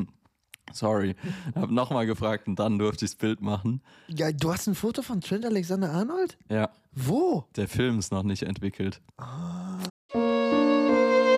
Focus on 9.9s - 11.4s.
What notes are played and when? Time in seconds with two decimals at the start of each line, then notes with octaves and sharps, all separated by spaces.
10.14 A#3 C#5
10.52 D4
10.88 A#3 C5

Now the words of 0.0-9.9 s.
sorry. Hab nochmal gefragt und dann durfte ich das Bild machen. Ja, du hast ein Foto von Trent Alexander Arnold? Ja. Wo? Der Film ist noch nicht entwickelt.